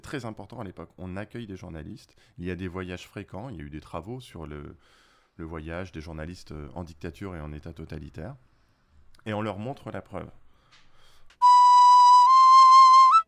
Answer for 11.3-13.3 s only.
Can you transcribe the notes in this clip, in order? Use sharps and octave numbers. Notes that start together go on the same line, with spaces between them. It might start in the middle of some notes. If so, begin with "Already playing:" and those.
B5
C6
E6